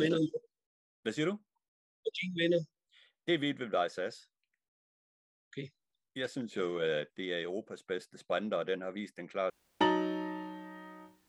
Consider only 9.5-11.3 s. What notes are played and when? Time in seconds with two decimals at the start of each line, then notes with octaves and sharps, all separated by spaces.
9.80 F#3 D#4 A5 A#5 A6 F#7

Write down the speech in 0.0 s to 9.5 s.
Vinder, Hvad siger du? Og din vinder? Det er Vidt SAS. Okay. Jeg synes jo, at det er Europas bedste sprinter, og den har vist en klar